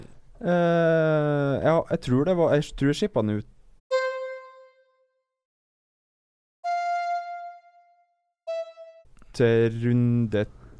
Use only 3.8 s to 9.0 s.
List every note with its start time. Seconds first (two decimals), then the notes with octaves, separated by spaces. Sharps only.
3.91 C5
6.64 F5
8.47 E5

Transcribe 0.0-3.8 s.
Eh, ja, jeg tror det var Jeg tror jeg skippa han ut